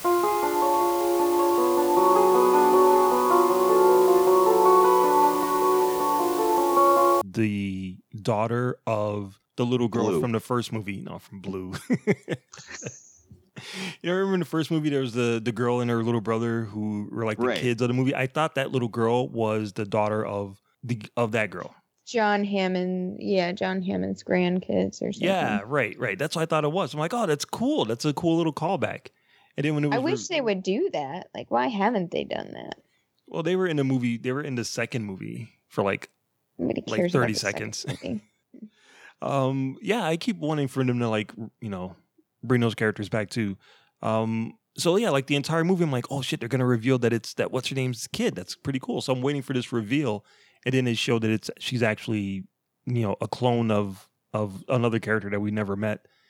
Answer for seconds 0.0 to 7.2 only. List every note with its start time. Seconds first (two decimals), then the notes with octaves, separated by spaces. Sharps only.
0.04 F4
0.23 G#4
0.43 D4
0.62 C#5
0.81 F4
1.00 G#4
1.19 D4
1.39 C#5
1.57 B3
1.77 D4
1.96 F#3
2.15 G#4
2.34 B3
2.54 D4
2.73 F#3
2.93 G#4
3.11 B3
3.30 F4
3.50 F#3
3.69 A4
3.88 B3
4.07 F4
4.27 F#3
4.46 A4
4.65 F#4
4.84 B4
5.03 D4
5.23 D4
5.42 F#4
5.62 B4
5.80 D4
6.00 D4
6.19 F4
6.38 A4
6.57 C#4
6.76 C#4
6.96 F4